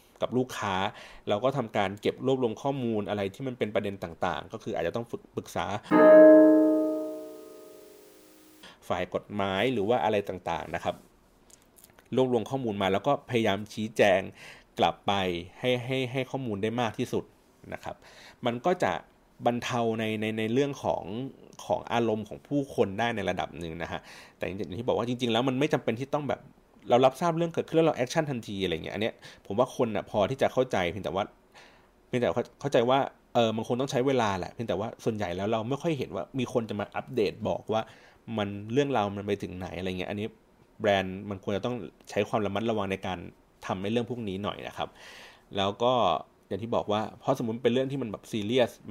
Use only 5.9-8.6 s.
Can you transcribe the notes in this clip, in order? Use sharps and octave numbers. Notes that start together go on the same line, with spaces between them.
C4 D#4 F#4 G#4 A4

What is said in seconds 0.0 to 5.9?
กับลูกค้าเราก็ทำการเก็บรวบรวมข้อมูลอะไรที่มันเป็นประเด็นต่างๆ ก็คืออาจจะต้องฝึกปรึกษา